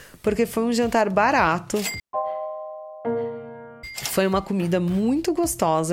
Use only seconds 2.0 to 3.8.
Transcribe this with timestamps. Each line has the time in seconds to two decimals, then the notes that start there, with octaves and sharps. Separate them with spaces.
2.13 C5 D#5 G5 C6
3.05 A#3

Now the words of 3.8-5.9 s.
foi uma comida muito gostosa.